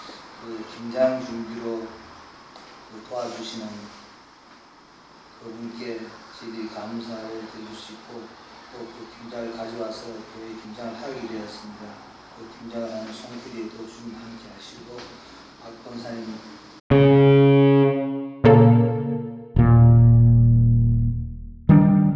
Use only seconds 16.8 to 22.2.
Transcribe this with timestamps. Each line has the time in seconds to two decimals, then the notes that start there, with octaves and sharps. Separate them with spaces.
16.91 C#3
18.44 A#2 C#3 A#3 A4
19.56 D#1 A#2
21.69 D#3 G3 D4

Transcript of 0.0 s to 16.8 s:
그 김장 준비로 그 도와주시는 그분께 저희들이 감사를 드릴 수 있고 또 그 김장을 가져와서 교회 김장을 하게 되었습니다. 그 김장을 하는 손길에도 주님 함께 하시고 박 권사님